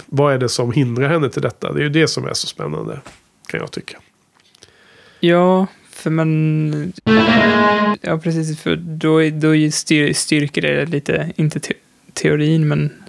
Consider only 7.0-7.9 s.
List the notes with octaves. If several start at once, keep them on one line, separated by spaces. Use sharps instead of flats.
A3
E4
A#3
G#3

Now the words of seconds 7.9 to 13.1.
Ja, precis. För då, då styr, styrker det lite, inte te, teorin, men